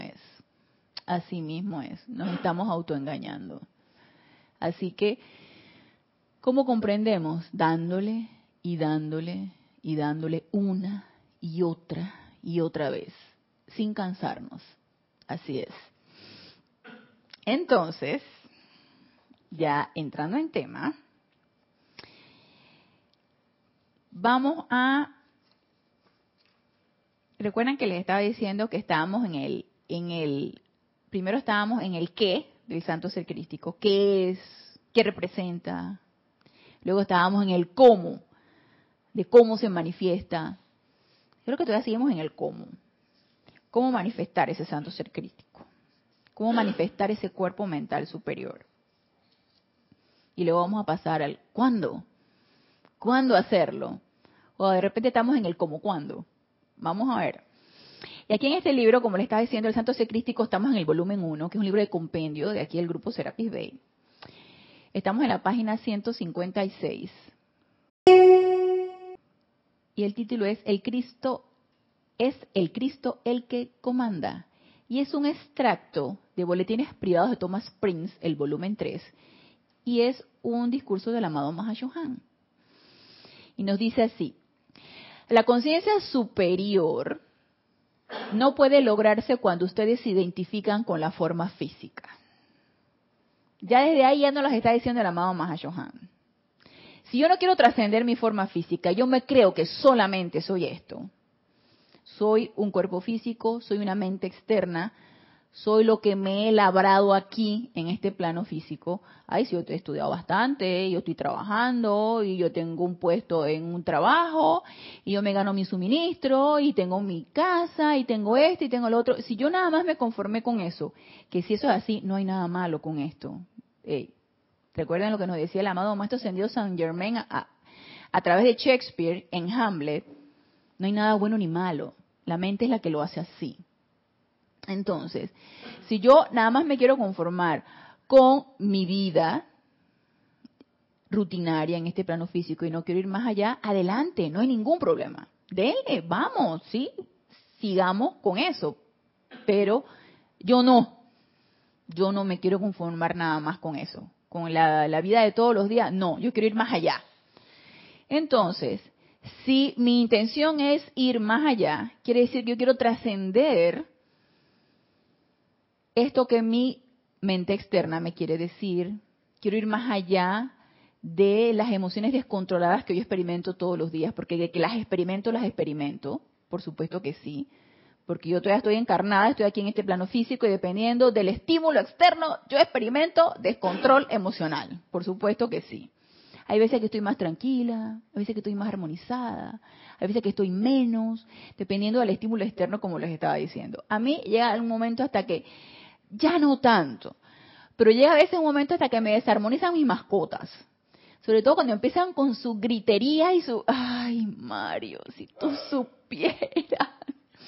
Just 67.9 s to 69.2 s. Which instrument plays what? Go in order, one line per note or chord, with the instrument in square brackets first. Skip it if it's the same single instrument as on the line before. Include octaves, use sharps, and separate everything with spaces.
[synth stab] F#4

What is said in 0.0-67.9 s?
es. Así mismo es. Nos estamos autoengañando. Así que, ¿cómo comprendemos? Dándole y dándole y dándole una y otra y otra vez, sin cansarnos. Así es. Entonces, ya entrando en tema, vamos a... Recuerdan que les estaba diciendo que estábamos en el en el, primero estábamos en el qué del santo ser crístico, qué es, qué representa. Luego estábamos en el cómo, de cómo se manifiesta. Creo que todavía seguimos en el cómo. ¿Cómo manifestar ese santo ser crístico? ¿Cómo manifestar ese cuerpo mental superior? Y luego vamos a pasar al cuándo. ¿Cuándo hacerlo? O de repente estamos en el cómo cuándo. Vamos a ver. Y aquí en este libro, como le estaba diciendo, el Santo Secrístico, estamos en el volumen 1, que es un libro de compendio de aquí el grupo Serapis Bay. Estamos en la página 156.